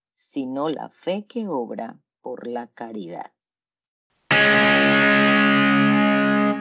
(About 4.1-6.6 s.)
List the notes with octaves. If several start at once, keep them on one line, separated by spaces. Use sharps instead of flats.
G#3 C#4